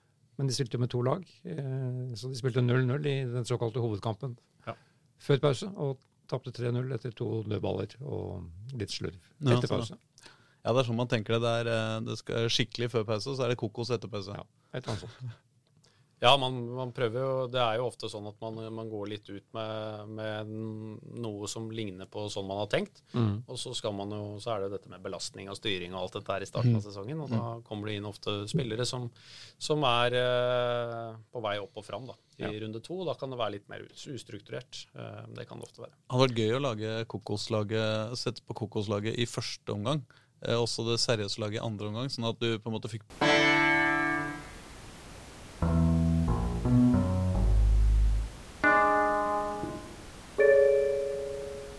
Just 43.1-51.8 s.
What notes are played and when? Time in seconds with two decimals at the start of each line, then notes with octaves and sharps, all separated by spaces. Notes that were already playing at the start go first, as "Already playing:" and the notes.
43.21 D3 E4
45.62 E2
46.28 A#1
46.65 B2
46.94 F#2
47.34 G#1
48.64 G#3 D4
50.38 G#4 A4 C#5 D5 A6 D7